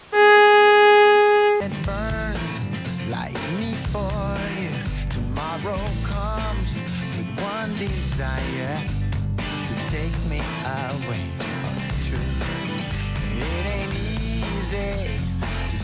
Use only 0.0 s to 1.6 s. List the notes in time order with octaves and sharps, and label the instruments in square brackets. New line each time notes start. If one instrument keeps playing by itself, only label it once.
[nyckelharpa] G#4